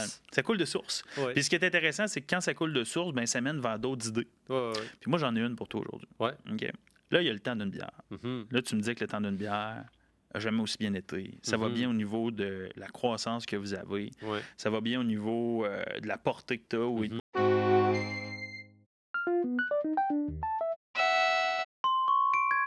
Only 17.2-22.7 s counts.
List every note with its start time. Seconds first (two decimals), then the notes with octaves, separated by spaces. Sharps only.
17.35 G#2 C4 F#4
17.93 C7
19.14 F6
19.27 F4
19.44 B3
19.59 F#6
19.71 D5
19.84 D#4
19.97 G5
20.10 D4
20.28 D#2
20.43 A5
20.61 E5
20.96 E5 F#5
21.84 C6
22.08 C#6
22.34 D7
22.51 G#6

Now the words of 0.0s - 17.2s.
source. Ça coule de source. Ouais. Puis ce qui est intéressant, c'est que quand ça coule de source, ben, ça mène vers d'autres idées. Ouais, ouais, Puis moi, j'en ai une pour toi aujourd'hui. OK. Là, il y a le temps d'une bière. Mhm. Là, tu me dis que le temps d'une bière jamais aussi bien été. Ça va Mhm. bien au niveau de la croissance que vous avez. Ouais. Ça va bien au niveau euh, de la portée que tu as, au, Mhm.